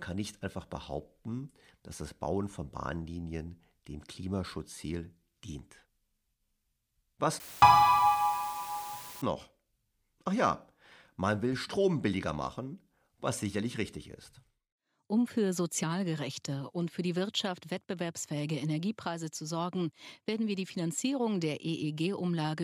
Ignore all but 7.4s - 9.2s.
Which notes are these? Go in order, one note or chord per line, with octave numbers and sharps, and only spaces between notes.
G#5 B5 D6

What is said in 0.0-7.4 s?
kann nicht einfach behaupten, dass das Bauen von Bahnlinien dem Klimaschutzziel dient. Was